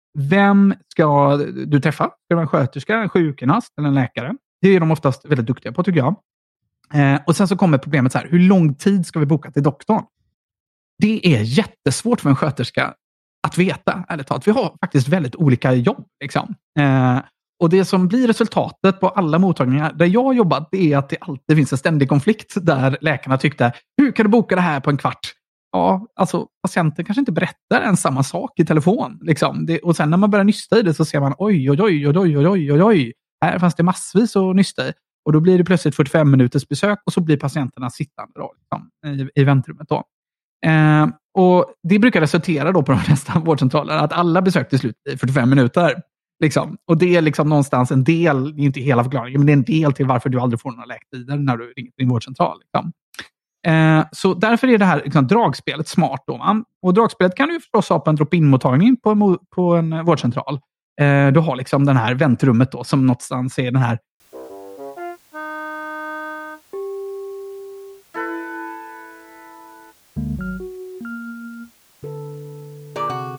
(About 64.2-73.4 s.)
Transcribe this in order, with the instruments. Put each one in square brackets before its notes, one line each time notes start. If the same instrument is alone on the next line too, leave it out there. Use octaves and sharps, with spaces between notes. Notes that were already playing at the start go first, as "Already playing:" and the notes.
[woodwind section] C2
G2
C#3
F4
[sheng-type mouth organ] D#4
[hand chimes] G4
[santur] E4 A4 B4
[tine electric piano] D2 D3 G#3 A#3
G#1 F#3 F6
F#4
A#3 F6
[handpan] D3 A4 B4
[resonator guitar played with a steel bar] A#2 D5 [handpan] G#4
[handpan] C3 [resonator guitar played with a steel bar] F#4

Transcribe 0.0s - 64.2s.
Vem ska du träffa? Ska det vara en sköterska, en sjukgymnast eller en läkare? Det är de oftast väldigt duktiga på tycker jag. Eh, och sen så kommer problemet så här, hur lång tid ska vi boka till doktorn? Det är jättesvårt för en sköterska att veta, ärligt talat. Vi har faktiskt väldigt olika jobb. Liksom. Eh, och Det som blir resultatet på alla mottagningar där jag har jobbat, det är att det alltid finns en ständig konflikt där läkarna tyckte, hur kan du boka det här på en kvart? Ja, alltså patienten kanske inte berättar ens samma sak i telefon. Liksom. Det, och sen när man börjar nysta i det så ser man, oj, oj, oj, oj, oj, oj, oj, oj. Här fanns det massvis att nysta i. Och då blir det plötsligt 45 minuters besök och så blir patienterna sittande då, liksom, i, i väntrummet. Då. Eh, och Det brukar resultera då på de flesta vårdcentraler att alla besök till slut blir 45 minuter. Liksom. Och det är liksom någonstans en del, det är inte hela förklaringen, men det är en del till varför du aldrig får några läktider när du ringer din vårdcentral. Liksom. Eh, så därför är det här liksom, dragspelet smart. Då, man. Och dragspelet kan du förstås ha på en drop-in-mottagning på, på en eh, vårdcentral. Eh, du har liksom den här väntrummet då, som någonstans är den här